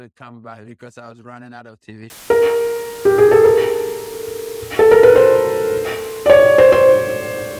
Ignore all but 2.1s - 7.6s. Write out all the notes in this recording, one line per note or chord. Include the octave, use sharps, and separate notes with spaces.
A#4
G4
G#4
A4
A#4
A4
A#4
B4
C5
D5
C#5
C5
C5